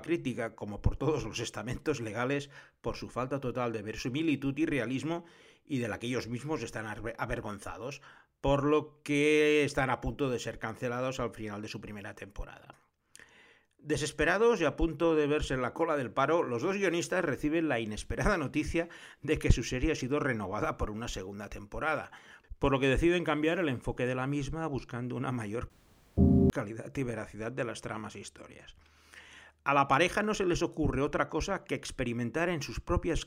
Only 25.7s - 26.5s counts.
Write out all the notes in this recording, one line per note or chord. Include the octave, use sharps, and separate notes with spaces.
F1 D#2 C#3 G3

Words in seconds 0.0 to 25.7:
crítica como por todos los estamentos legales por su falta total de verosimilitud y realismo y de la que ellos mismos están avergonzados, por lo que están a punto de ser cancelados al final de su primera temporada. Desesperados y a punto de verse en la cola del paro, los dos guionistas reciben la inesperada noticia de que su serie ha sido renovada por una segunda temporada, por lo que deciden cambiar el enfoque de la misma buscando una mayor